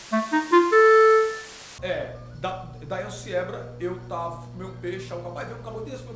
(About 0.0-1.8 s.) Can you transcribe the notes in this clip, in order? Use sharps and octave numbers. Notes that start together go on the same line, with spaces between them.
A3
D#4
F4
A4